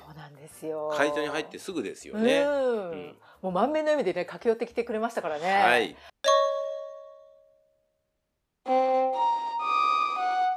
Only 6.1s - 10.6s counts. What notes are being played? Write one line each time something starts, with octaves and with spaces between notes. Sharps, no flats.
C#5 D#5 C#6
C4
A#5
D6 D#6
F#5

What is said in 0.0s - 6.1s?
そうなんですよ。会場に入ってすぐですようん、ね。うん。もう満面の笑みでね駆け寄ってきてくれましたからね、はい。